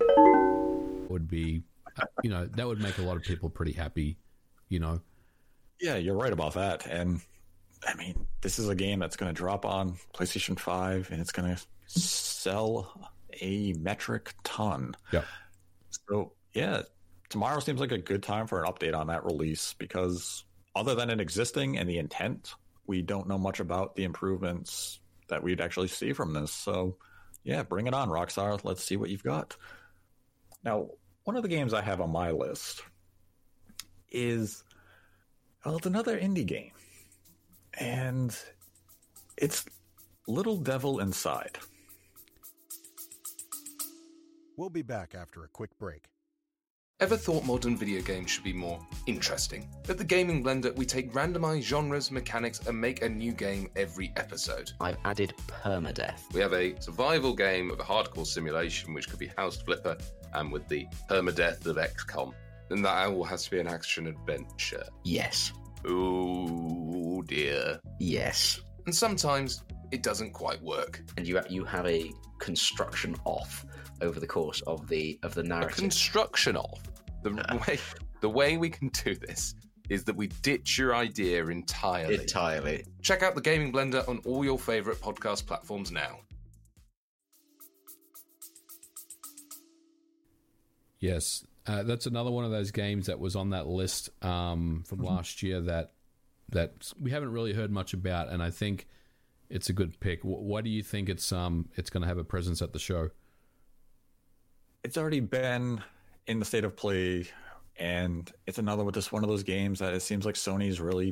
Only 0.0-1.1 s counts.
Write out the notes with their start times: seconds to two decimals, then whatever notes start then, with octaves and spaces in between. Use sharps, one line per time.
0.01 A#4
0.09 C#5
0.17 D#4
0.25 F#4
0.34 C#4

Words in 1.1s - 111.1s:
would be, you know, that would make a lot of people pretty happy, you know. Yeah, you're right about that. And I mean, this is a game that's going to drop on PlayStation 5 and it's going to sell a metric ton. Yeah. So, yeah, tomorrow seems like a good time for an update on that release because other than it existing and the intent, we don't know much about the improvements that we'd actually see from this. So, yeah, bring it on, Rockstar. Let's see what you've got. Now, one of the games I have on my list is well, it's another indie game, and it's Little Devil Inside. We'll be back after a quick break. Ever thought modern video games should be more interesting? At the Gaming Blender, we take randomized genres, mechanics, and make a new game every episode. I've added permadeath. We have a survival game of a hardcore simulation, which could be House Flipper, and with the permadeath of XCOM. Then that all has to be an action adventure. Yes. Oh dear. Yes. And sometimes it doesn't quite work. And you you have a construction off over the course of the of the narrative. A construction off. The way the way we can do this is that we ditch your idea entirely. Entirely. Check out the Gaming Blender on all your favorite podcast platforms now. Yes, uh, that's another one of those games that was on that list um, from Mm-hmm. last year that that we haven't really heard much about, and I think it's a good pick. Wh- Why do you think it's um it's going to have a presence at the show? it's already been in the state of play, and it's another with just one of those games that it seems like Sony's really